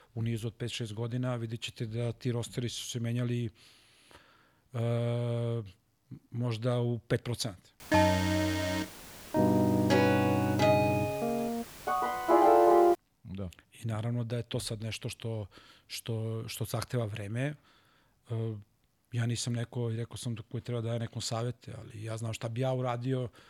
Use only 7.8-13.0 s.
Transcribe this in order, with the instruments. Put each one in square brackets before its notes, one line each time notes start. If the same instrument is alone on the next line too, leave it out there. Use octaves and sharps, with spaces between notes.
[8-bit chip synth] F#2 D#4 [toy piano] D#5 A5
[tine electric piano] G2 B2 D#4
[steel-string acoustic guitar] C#4 F#4 B4
C#3 D#5
[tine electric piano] A#3
[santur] F#5 C#6 D#6
B4 B5 C6
E4 F4 G#4 D5
A4 F5 G5
G#3 G4